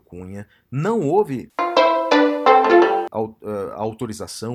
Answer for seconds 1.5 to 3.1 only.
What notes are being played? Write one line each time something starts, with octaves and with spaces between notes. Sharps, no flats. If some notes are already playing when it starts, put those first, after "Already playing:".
F4
E4 C5 E5
D4 B4 D5
C4 A4 C5
A3
F4 A4
G3